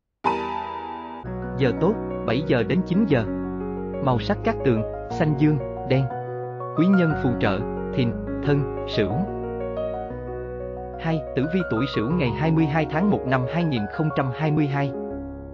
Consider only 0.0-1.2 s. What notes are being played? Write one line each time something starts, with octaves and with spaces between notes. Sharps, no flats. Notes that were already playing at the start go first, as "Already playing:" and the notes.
E2 G3 A#4 A5 B5 D#7